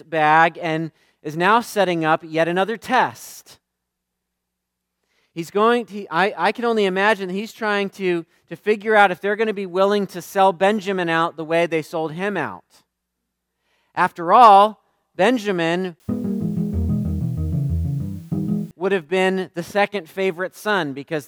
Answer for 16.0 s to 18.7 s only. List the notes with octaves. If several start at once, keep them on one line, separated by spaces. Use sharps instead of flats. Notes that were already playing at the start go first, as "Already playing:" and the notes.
G#2 G#3 B3
G3 A#3
G#2 E3 G#3
E3 G#3
E2 G3 A#3
B2 E3 G#3
E2 D#3 G3
B2 E3
E2 D#3
C#3 E3
E2 E3
C#3
G2
G2 D#3 G3
E3 G#3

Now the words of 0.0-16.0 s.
bag and is now setting up yet another test. He's going to, I, I can only imagine he's trying to, to figure out if they're going to be willing to sell Benjamin out the way they sold him out. After all, Benjamin